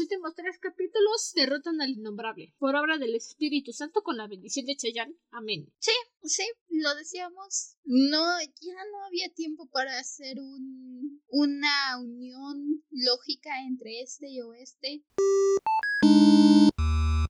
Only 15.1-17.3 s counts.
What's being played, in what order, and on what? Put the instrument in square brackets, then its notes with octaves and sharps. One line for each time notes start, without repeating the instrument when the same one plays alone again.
[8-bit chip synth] G4
A5
G#6
G#3 D4 D#4
D#2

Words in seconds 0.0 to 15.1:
últimos tres capítulos derrotan al innombrable, por obra del Espíritu Santo con la bendición de Cheyenne. Amén. Sí, sí, lo decíamos. No, ya no había tiempo para hacer un, una unión lógica entre este y oeste,